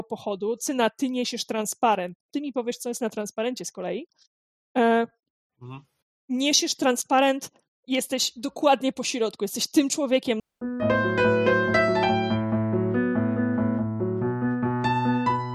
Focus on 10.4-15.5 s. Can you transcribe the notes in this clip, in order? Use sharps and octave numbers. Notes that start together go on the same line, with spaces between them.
B3
A2 D#5
C5
F#3
B4
A2
F#3 C5
A2
E5
F#3
A5
G5
A2
A2
A2
F#3
B3
A2
B3
A2
A2
F#3
B2
B3
B2
B2 A5
B3
B2 B5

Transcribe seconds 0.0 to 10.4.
pochodu. Cyna, ty niesiesz transparent. Ty mi powiesz, co jest na transparencie z kolei. E, mhm. Niesiesz transparent jesteś dokładnie po środku. Jesteś tym człowiekiem,